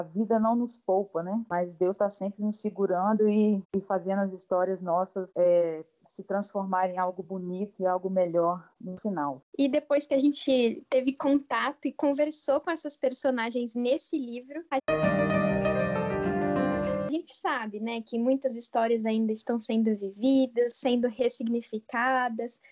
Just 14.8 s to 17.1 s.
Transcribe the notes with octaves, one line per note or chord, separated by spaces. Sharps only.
D#3 D#5
G2 D5
D#3 D5
D#5
G2 D5
C3 D5
D#3 D#5
C5
F2 D5
F2 A4
D3 G4
G2 F4
D3 D4
G2 C4
D#3 D4
C5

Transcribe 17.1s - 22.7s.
gente sabe, né, que muitas histórias ainda estão sendo vividas, sendo ressignificadas.